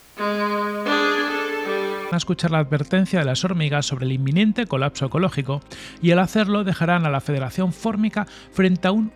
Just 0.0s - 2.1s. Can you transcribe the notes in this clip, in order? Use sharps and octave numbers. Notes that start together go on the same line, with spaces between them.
G#3
D4 G#4
A4
G3